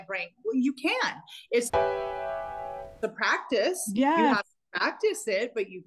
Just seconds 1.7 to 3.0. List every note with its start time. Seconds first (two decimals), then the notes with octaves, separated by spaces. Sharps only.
1.73 G4 B4 C#5 E5 G5 G#5